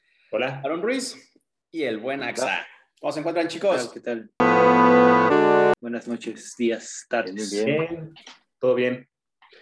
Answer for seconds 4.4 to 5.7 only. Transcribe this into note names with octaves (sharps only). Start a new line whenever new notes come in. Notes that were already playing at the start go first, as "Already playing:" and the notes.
Already playing: A2 F3 B3
D3 G#3 D4 F#4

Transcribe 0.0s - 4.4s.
Hola. Aaron Ruiz y el buen Axa. ¿Cómo se encuentran chicos? ¿Qué tal?